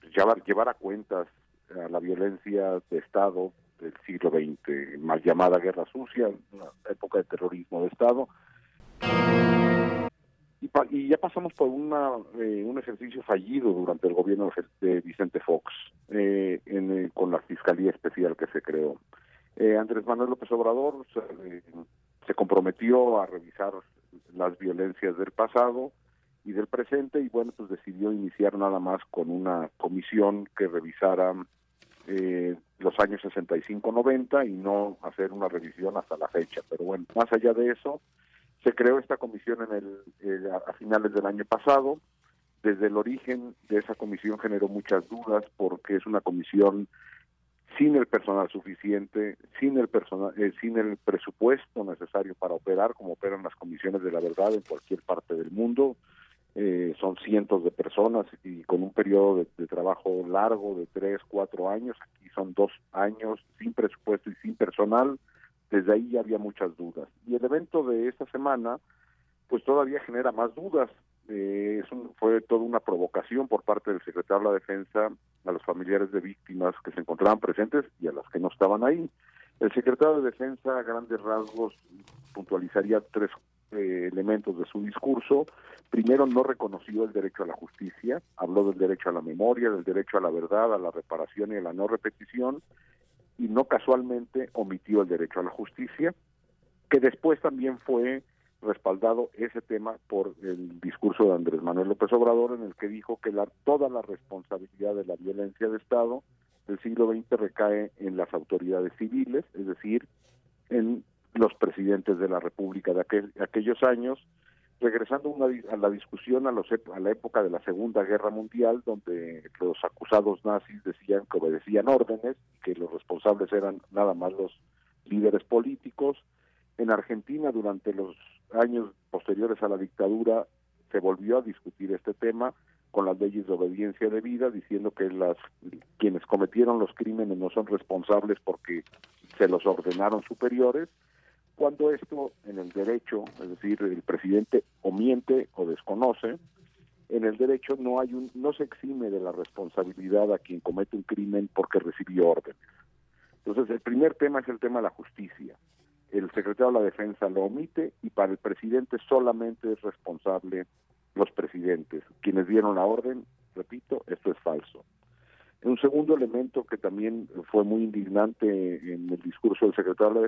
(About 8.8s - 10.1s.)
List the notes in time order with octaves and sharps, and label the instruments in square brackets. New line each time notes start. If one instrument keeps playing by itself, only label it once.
[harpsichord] E2 G#2 B2 [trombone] F3 [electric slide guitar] A#3 [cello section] E4 A#4